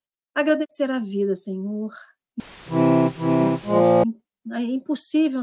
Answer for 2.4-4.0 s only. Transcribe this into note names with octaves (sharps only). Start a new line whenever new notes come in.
C3 E3
C3 E3
G3
A#2 F3 G#3